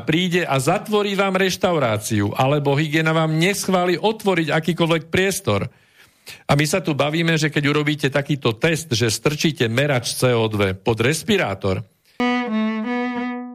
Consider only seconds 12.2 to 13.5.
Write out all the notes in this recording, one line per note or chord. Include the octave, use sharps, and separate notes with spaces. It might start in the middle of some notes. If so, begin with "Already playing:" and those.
Already playing: B3
A3
B3